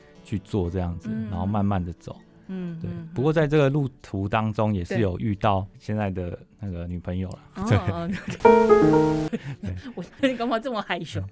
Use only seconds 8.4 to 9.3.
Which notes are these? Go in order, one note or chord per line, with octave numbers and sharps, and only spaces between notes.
A3 A#4
G#4
D#3
A#4